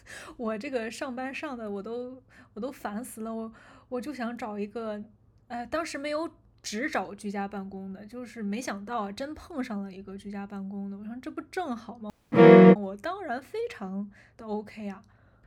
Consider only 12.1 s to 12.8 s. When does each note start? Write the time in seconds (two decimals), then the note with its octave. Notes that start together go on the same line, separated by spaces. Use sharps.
12.34 E3 F#3 A#3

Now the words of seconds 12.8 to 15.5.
我当然非常的 OK 啊，